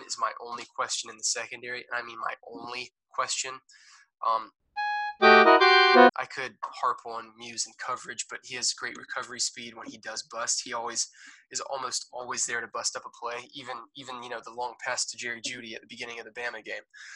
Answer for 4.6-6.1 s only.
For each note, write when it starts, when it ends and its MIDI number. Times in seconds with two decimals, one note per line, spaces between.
4.77 5.09 80
5.22 5.42 57
5.22 5.42 66
5.22 5.42 67
5.22 5.42 75
5.22 5.42 79
5.22 5.42 86
5.45 5.56 64
5.45 5.56 66
5.45 5.56 70
5.45 5.56 75
5.60 5.94 66
5.60 5.94 67
5.60 5.94 84
5.60 5.94 86
5.60 5.94 91
5.95 6.07 59
5.95 6.07 65
5.95 6.07 66
5.95 6.07 72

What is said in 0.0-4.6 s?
is my only question in the secondary. And I mean my only question. Um,